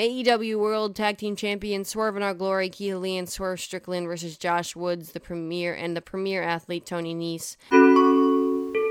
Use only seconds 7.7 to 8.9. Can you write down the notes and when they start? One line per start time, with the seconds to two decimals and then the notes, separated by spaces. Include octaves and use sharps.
7.71 C#4 F#4 A4 B5
7.96 C#6
8.75 A4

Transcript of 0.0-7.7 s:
AEW World Tag Team Champion Swerve in Our Glory, Keith Lee and Swerve Strickland versus Josh Woods, the premier and the premier athlete Tony Nese.